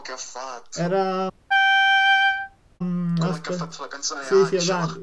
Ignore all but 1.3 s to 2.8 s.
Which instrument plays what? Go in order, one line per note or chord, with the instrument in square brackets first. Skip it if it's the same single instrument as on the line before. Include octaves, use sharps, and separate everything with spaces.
[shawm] G5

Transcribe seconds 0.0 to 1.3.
che ha fatto. Era.